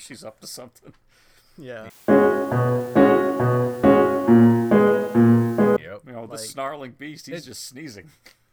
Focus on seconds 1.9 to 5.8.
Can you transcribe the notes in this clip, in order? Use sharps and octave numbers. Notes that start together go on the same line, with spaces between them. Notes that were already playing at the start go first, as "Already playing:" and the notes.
G#3 C#4 F#4
B2
G#3 C#4 F#4
B2
G#3 C#4 F#4
A#2
G#3 B3
A#2
G#3 B3